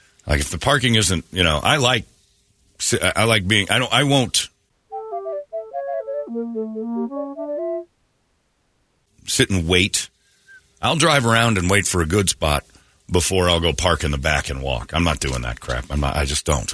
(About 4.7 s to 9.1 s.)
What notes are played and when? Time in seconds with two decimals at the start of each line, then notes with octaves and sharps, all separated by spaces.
4.91 A4 G5
5.12 G4 F5
5.25 E5
5.33 D5
5.53 A4 E5
5.73 C#5 F5
5.87 F5
5.93 E5
6.00 A4
6.07 C#5
6.14 D5
6.28 A#3
6.34 A#4
6.55 A3 A4
6.75 A4
6.81 A#3
6.96 G4
7.09 C#4
7.16 D5
7.36 D4 E5
7.47 D5
7.57 F4 E5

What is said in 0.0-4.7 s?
Like if the parking isn't, you know, I like I like being. I don't. I won't